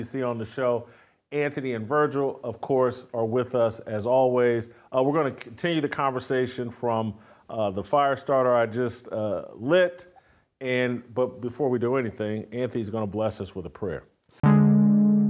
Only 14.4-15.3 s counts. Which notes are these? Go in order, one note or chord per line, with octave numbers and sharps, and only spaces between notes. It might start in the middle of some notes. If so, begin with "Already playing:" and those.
D3 G#3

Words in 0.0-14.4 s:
see on the show. Anthony and Virgil, of course, are with us as always. Uh, we're going to continue the conversation from uh, the fire starter I just uh, lit. And but before we do anything, Anthony's going to bless us with a prayer.